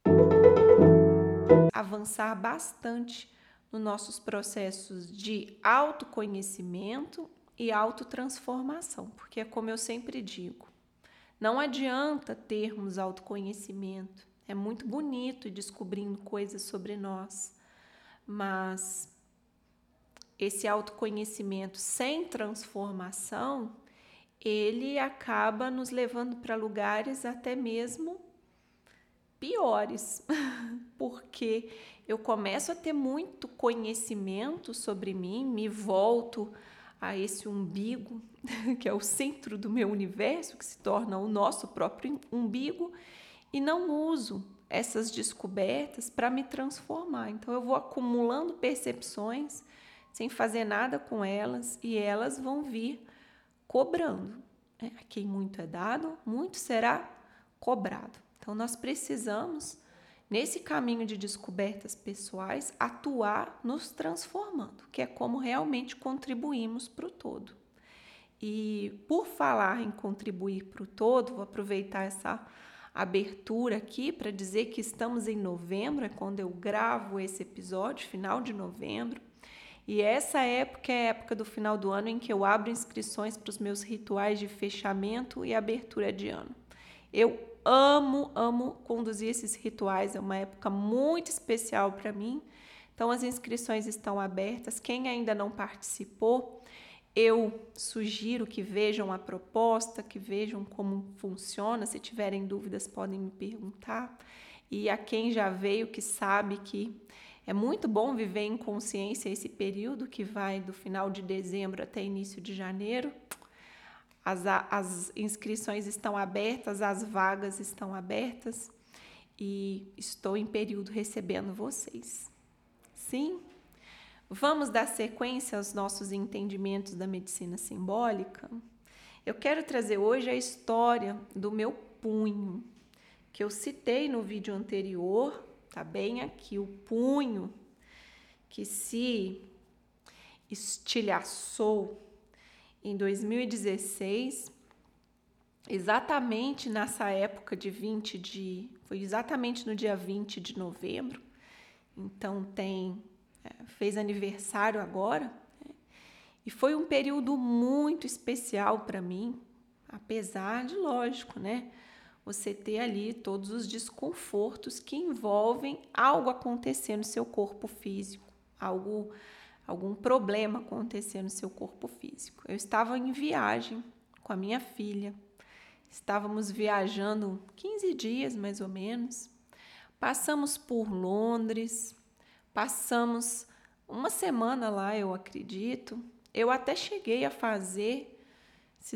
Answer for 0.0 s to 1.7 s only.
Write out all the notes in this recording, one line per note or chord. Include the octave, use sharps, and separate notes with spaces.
F#2 E3 A4
B4
A4
B4
A4
B4
F#2 E3 A4
E3 B4